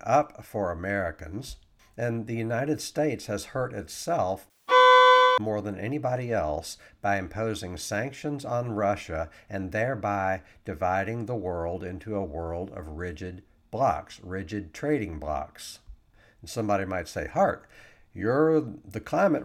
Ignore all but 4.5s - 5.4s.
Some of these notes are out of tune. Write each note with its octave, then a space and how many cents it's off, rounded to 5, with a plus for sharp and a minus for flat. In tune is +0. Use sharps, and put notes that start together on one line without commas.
B4 +40 C#6 +45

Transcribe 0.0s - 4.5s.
up for Americans. And the United States has hurt itself